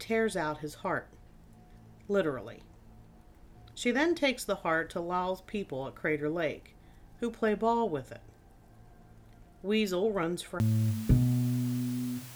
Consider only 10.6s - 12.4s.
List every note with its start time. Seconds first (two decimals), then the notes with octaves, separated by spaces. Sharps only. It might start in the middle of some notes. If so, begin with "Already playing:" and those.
Already playing: A2
11.09 B2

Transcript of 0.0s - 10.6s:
tears out his heart literally. She then takes the heart to Llao's people at Crater Lake, who play ball with it. Weasel runs for